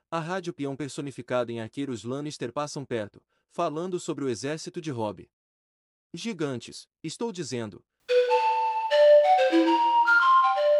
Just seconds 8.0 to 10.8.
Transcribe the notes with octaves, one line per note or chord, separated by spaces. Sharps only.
B4
A5
D5
F#5
C5
E4
A#5
F6
C6
G5
D5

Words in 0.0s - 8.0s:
a rádio peão personificada em arqueiros Lannister passam perto, falando sobre o exército de Robb. Gigantes, estou dizendo,